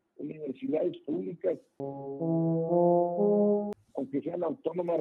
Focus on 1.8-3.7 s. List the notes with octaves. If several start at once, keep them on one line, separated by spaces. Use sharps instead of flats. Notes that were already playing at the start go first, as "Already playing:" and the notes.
Already playing: C#3
E3
F3
G#3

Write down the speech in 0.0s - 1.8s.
universidades públicas,